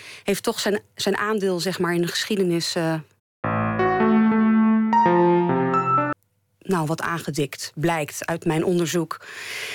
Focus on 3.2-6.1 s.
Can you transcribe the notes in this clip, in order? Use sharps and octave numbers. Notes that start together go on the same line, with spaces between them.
A1
F#4
A3
A3
A#5
F3
C3
E6
D4